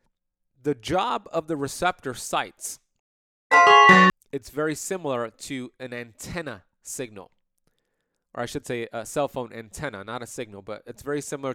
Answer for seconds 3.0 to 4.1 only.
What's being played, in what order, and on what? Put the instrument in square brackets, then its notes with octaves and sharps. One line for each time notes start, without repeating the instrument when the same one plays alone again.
[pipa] F4 A4 C5 [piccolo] B6
[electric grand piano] G#4 [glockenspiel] C#6 F7
[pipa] D3 E3 [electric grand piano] F#3 A6